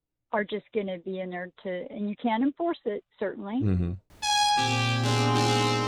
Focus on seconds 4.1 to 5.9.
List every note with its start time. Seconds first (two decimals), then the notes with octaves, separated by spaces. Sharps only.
4.23 G#5
4.57 A#2 C4 G4
5.03 G#3 B3 C4 D4
5.35 G#3 C4 D#4 D5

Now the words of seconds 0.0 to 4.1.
are just going to be in there to, and you can't enforce it certainly, Mm-hmm.